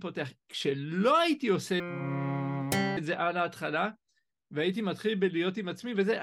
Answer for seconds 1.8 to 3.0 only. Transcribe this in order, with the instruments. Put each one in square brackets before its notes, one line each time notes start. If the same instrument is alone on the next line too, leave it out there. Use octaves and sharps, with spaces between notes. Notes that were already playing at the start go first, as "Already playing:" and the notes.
Already playing: [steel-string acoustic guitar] F3
[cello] C#3
[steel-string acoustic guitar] G3